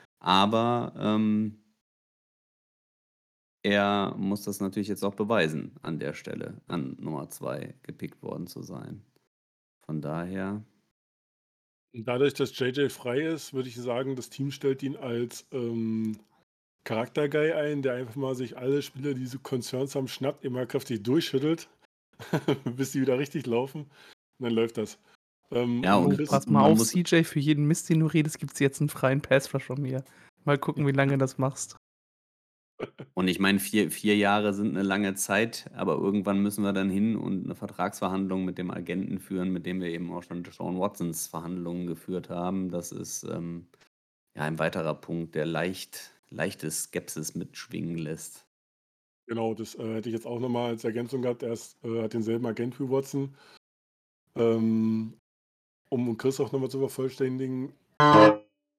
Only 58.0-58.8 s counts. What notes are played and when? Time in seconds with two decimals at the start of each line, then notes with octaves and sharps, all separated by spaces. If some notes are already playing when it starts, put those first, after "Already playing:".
Already playing: D3
58.13 G#2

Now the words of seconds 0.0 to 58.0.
Aber ähm, er muss das natürlich jetzt auch beweisen, an der Stelle an Nummer zwei gepickt worden zu sein. Von daher, Dadurch, dass JJ frei ist, würde ich sagen, das Team stellt ihn als ähm, Charakterguy ein, der einfach mal sich alle Spieler, die so Concerns haben, schnappt, immer kräftig durchschüttelt, bis die wieder richtig laufen. Und dann läuft das. Ähm, Ja, und Chris, pass mal auf, CJ, für jeden Mist, den du redest, gibt es jetzt einen freien Passrush von mir. Mal gucken, wie lange du das machst. Und ich meine, vier, vier Jahre sind eine lange Zeit, aber irgendwann müssen wir dann hin und eine Vertragsverhandlung mit dem Agenten führen, mit dem wir eben auch schon Sean Watsons Verhandlungen geführt haben. Das ist ähm, ja ein weiterer Punkt, der leicht, leichte Skepsis mitschwingen lässt. Genau, das äh, hätte ich jetzt auch nochmal als Ergänzung gehabt. Er ist, äh, hat denselben Agent wie Watson. Ähm, um Chris auch nochmal zu vervollständigen,